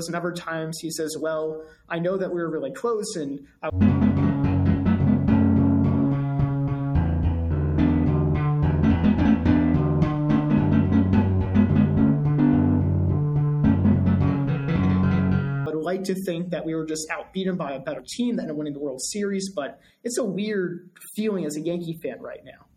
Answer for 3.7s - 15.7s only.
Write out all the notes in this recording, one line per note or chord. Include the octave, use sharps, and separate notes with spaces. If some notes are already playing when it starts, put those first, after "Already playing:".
Already playing: F#2
G#3 B3
C#3
G#3 B3
C#3
E3 G#3
F#2 D3 F#3
E3 G#3
F#2
F#3 A3
C#3
G#3 B3
F#2 A3 C#4
C#3
C#3
C#3
C#3
C#3
E2
E2
D3
E2 B3 D4
D3
D3
E2
A3 C#4
E2
G#3 B3
E2 D4
A3 C#4
E2 B3 D4
D3
D3
D3 A3 C#4
G#3 B3
F#2
A3 C#4
D3
A3 C#4
F#2 G#3 B3
F#2
G#3 B3
D3
G#3 B3
D3 A3 C#4
D3
B3 D4
F#2
D3
D3
D3
F#2 A3 C#4
G#3 B3
C#3
F#3 A3
C#3
D3 F#3
C#3 E3
E3
F#2
E3
D3
C#3
E3
C#3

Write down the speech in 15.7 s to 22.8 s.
would like to think that we were just outbeaten by a better team that ended winning the World Series. But it's a weird feeling as a Yankee fan right now.